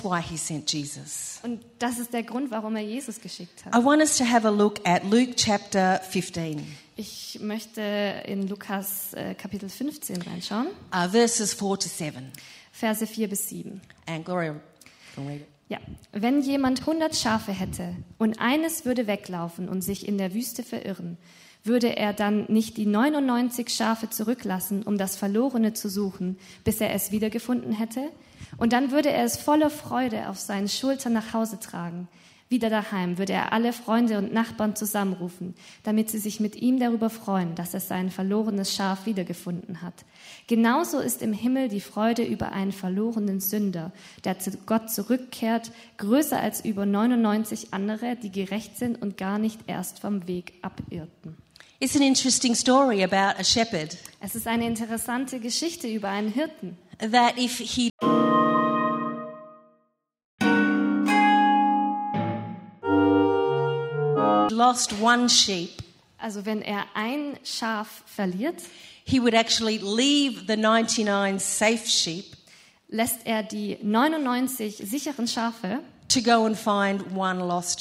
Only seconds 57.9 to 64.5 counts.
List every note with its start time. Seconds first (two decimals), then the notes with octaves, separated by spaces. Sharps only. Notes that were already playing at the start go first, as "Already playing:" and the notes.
58.02 D3 E3 A#3 D#5 C6
60.41 G#3 C4 D4 F#4 A#4
61.06 G#4 G#5 C#6
62.14 A2 F3 G3
62.84 G2 G4 A#4
63.45 C#3
63.85 D3
64.16 G#2 C#4 G#4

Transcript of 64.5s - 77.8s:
lost one sheep, Also wenn er ein Schaf verliert, he would actually leave the 99 safe sheep lässt er die 99 sicheren Schafe, to go and find one lost